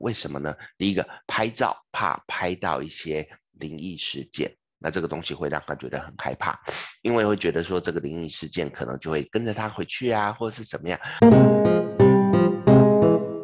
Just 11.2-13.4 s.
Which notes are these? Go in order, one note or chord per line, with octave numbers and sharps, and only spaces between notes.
A#3
C3 G#3
F3
C3 G3
F3
C3 G#3
E3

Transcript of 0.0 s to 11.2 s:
为什么呢？第一个，拍照怕拍到一些灵异事件。那这个东西会让他觉得很害怕，因为会觉得说这个灵异事件可能就会跟着他回去啊，或者是怎么样，